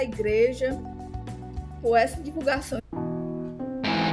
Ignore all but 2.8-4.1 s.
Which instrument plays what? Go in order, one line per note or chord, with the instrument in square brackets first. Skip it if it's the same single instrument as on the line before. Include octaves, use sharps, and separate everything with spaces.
[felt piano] B2 E3
C4
[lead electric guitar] G#2 E3